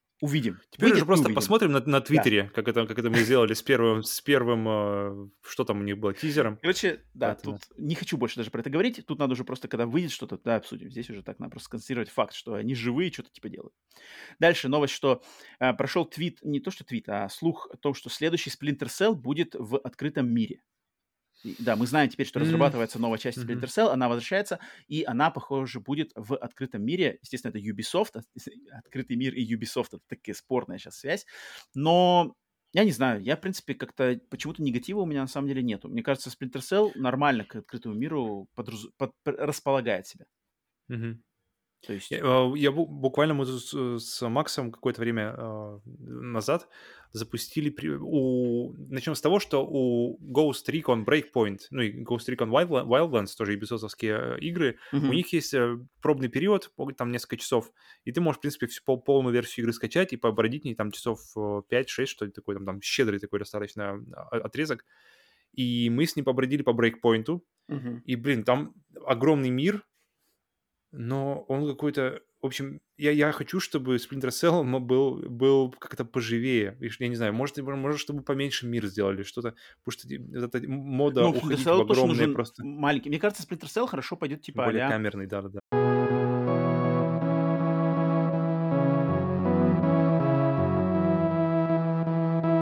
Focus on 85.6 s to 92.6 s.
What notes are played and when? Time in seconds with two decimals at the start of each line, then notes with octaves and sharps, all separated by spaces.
85.72 B2 G#4
86.10 B2
86.47 E3 C#5
86.84 E3
87.21 E3 C#4
87.60 E3
87.97 E3
88.33 E3
88.71 C#3 C#4
89.08 F#2
89.45 E3 B3
89.83 E3 C#4
90.20 C#3 E4
90.58 F#2
90.95 E3
91.31 E3
91.69 E3
92.07 E3
92.43 E3 E4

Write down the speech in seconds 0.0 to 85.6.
увидим. Теперь Выйдет уже просто увидим. посмотрим на, на Твиттере, как, это, как это мы сделали с первым, с первым э, что там у них было, тизером. Короче, да, Поэтому- тут не хочу больше даже про это говорить. Тут надо уже просто, когда выйдет что-то, да, обсудим. Здесь уже так надо просто констатировать факт, что они живые, что-то типа делают. Дальше новость, что э, прошел твит, не то что твит, а слух о том, что следующий Splinter Cell будет в открытом мире. Да, мы знаем теперь, что М. разрабатывается новая часть Мгм. Splinter Cell, она возвращается, и она, похоже, будет в открытом мире. Естественно, это Ubisoft, открытый мир и Ubisoft, это такая спорная сейчас связь. Но я не знаю, я, в принципе, как-то почему-то негатива у меня на самом деле нету. Мне кажется, Splinter Cell нормально к открытому миру подразу- под- располагает себя. Мгм. То есть... Я, я бу- буквально мы с, с Максом какое-то время э, назад запустили... при- у... Начнем с того, что у Ghost Recon Breakpoint, ну и Ghost Recon Wildla- Wildlands, тоже ubisoft игры, Мгм. у них есть э, пробный период, там несколько часов, и ты можешь, в принципе, всю пол- полную версию игры скачать и побродить в ней там часов э, 5-6, что ли, такой, там, там щедрый такой достаточно а, отрезок. И мы с ним побродили по брейкпоинту, Мгм. и, блин, там огромный мир, но он какой-то... В общем, я, я хочу, чтобы Splinter Cell был, был как-то поживее. Я не знаю, может, может, чтобы поменьше мир сделали, что-то... Потому что вот эта мода Ну, уходить в огромные просто... маленький. Мне кажется, Splinter Cell хорошо пойдет типа более а камерный, да-да-да.